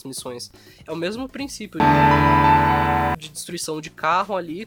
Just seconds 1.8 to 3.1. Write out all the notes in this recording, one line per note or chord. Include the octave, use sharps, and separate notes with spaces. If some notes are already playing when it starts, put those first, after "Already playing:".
Already playing: E2 D3 A3 A5
A5
B5
A5
F#5